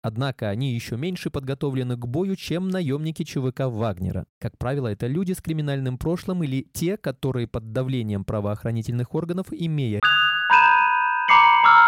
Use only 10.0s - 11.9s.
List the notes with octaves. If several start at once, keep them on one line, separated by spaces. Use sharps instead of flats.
D#6 F#6 G#6 F7
A#5 B5 G6 D#7 E7
A#5 B5 D6 C7 C#7 F#7
A#5 D6 E6 F6